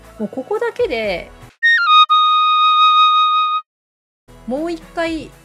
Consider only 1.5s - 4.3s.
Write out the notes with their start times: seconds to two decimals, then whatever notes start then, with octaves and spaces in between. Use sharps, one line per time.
1.63 A#6
1.78 F6
1.87 D#6
2.10 D#6